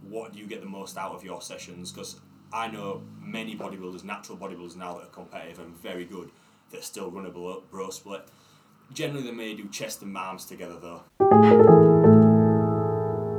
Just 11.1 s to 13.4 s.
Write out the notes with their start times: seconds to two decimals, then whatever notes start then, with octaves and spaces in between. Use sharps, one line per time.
11.20 G4
11.31 A2 G#4
11.51 A#4
11.59 A4
11.67 E3 G#4
12.04 A2 A4